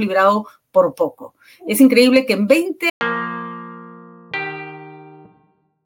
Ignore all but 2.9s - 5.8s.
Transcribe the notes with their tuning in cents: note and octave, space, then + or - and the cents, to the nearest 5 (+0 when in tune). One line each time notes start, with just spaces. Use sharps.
F3 +0 A#3 +0
D#3 -20 G4 +0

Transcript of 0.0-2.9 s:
librado por poco. Es increíble que en 20